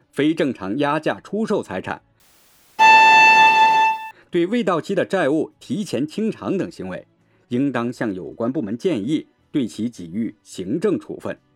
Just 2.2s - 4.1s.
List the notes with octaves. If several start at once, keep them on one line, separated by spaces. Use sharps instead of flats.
A5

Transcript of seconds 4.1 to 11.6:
对未到期的债务提前清偿等行为，应当向有关部门建议，对其给予行政处分。